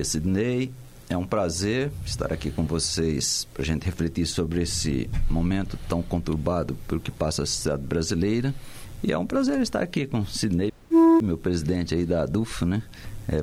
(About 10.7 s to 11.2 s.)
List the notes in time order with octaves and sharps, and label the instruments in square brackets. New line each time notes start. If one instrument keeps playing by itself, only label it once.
[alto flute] E4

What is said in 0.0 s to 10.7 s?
Sidney. É um prazer estar aqui com vocês para a gente refletir sobre esse momento tão conturbado pelo que passa a sociedade brasileira. E é um prazer estar aqui com o Sidney,